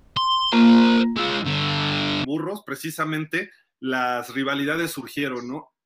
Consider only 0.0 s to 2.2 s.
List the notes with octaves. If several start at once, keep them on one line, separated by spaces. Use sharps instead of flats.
C6
A#3 F4 A#4 C5
G#3 F4 E6
G2 D3